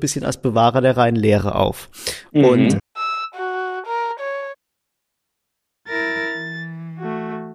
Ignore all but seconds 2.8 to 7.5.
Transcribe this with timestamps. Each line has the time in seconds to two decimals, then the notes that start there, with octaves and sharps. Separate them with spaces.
2.97 E6
3.35 F#4
3.87 A#4
4.20 C#5
5.89 E4 A#4 A6
6.34 E3
6.99 A3 F#4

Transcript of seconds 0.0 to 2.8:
bisschen als Bewahrer der reinen Lehre auf. Mhm. Und